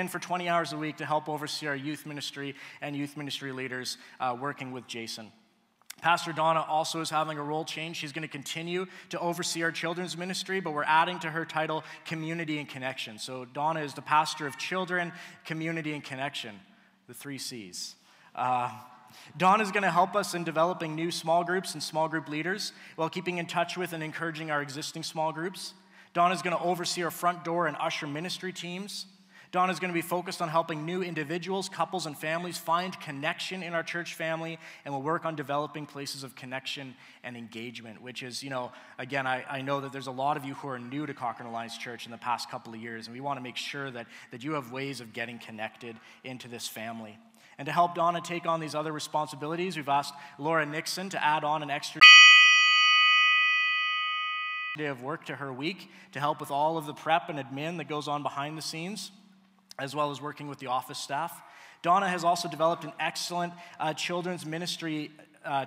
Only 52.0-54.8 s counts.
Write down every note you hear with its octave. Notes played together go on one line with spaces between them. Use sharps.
D#6 B6 C#7 D#7 F#7 G7